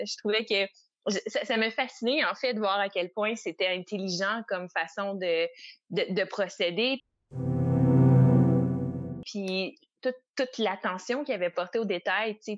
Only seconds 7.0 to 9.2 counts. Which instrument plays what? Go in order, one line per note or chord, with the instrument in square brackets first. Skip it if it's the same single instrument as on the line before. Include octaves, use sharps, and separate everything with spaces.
[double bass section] F#1 C3 E3 B3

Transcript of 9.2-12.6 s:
Puis toute, l'attention qu'il avait portée aux détails,